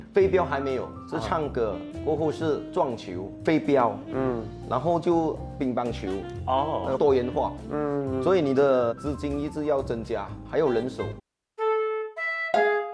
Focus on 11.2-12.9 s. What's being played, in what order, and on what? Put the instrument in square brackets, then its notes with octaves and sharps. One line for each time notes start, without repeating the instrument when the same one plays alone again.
[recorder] A4
E5
[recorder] G#4 [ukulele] F5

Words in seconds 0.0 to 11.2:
飞镖还没有，是唱歌，过后是撞球、飞镖，嗯，然后就乒乓球。哦。多元化。嗯。所以你的资金一直要增加，还有人手。